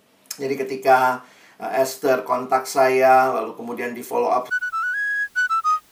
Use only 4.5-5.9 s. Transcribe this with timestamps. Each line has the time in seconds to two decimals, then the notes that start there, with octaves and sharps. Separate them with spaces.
4.51 F#6
4.61 F#6
4.72 E6
4.83 F#6
4.94 G#6
5.36 F#6
5.49 E6
5.64 D#6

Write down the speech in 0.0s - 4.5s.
Jadi ketika uh, Esther kontak saya, lalu kemudian di follow up